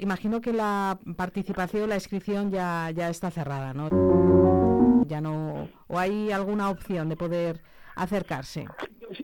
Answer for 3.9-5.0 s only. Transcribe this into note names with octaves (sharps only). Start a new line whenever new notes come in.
F#2
F3
F#2
F#4
A#3
B2